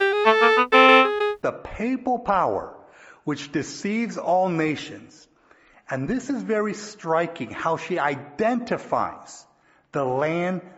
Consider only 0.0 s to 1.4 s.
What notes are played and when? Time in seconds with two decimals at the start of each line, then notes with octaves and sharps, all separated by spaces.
0.01 G4
0.13 G#4
0.25 A3 A4
0.41 A#3
0.57 B3
0.72 C4 A4
0.88 A4
1.04 G#4
1.20 G#4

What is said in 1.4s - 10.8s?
the papal power which deceives all nations. And this is very striking how she identifies the land